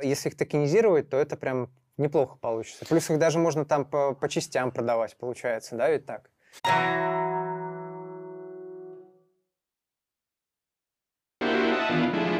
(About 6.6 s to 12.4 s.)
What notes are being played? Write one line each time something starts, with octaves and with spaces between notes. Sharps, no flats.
E3 F#3 A#5
A#3 D4 E4 F#4 G4 C5
D#5 E5 F#5 A5
D#3 E3 B3 D4 F4
F3 G#3 A3 D4 E4